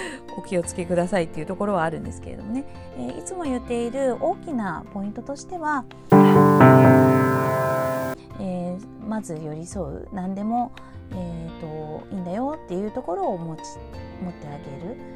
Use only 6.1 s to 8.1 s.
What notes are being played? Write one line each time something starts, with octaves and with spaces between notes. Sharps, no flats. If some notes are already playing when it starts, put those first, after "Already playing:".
D3 G3
D3
C3
C3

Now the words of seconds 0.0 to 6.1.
お気をつけくださいっていうところはあるんですけれどもね、えー、いつも言っている大きなポイントとしては、